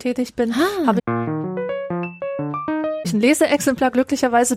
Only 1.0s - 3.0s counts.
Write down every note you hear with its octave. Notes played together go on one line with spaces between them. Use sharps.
A#2
D#3
F#3
B4
C#5
F3
E7
C#5
D3
D6
D#4
D#5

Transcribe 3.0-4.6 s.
ich ein Leseexemplar glücklicherweise